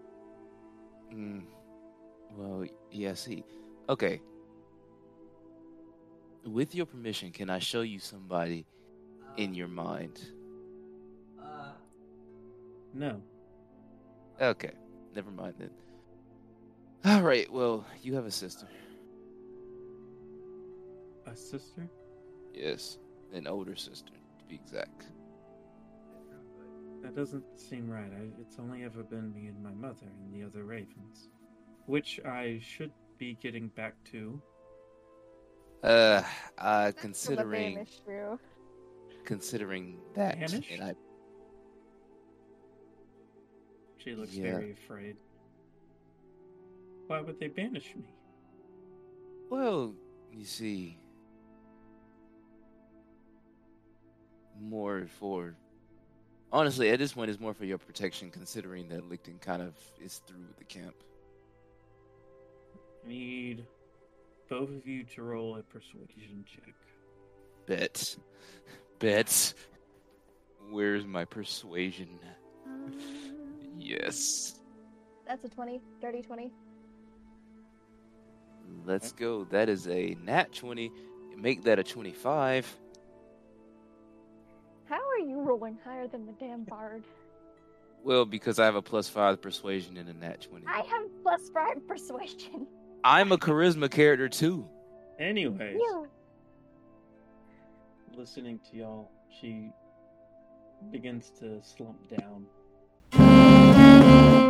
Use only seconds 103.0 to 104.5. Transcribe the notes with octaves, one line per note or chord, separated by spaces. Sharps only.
D2 D3 G3 A#3 C4
D2 D3 G3 A#3
D2 D3 G3 A#3 C#4
D2 D3 G3 A#3 C4